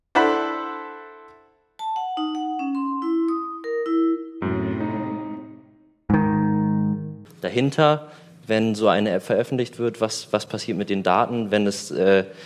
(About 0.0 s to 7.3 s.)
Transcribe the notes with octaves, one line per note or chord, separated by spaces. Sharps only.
D4 E4 A4 C5 F#5 B5
A5
F#5
D#4
F#5
C#4
C6
E4
D#6
A#4
E4
F#2 A2 C3
D#4
G#2 D#3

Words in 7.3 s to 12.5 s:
dahinter? Wenn so eine App veröffentlicht wird, was, was passiert mit den Daten, wenn es äh,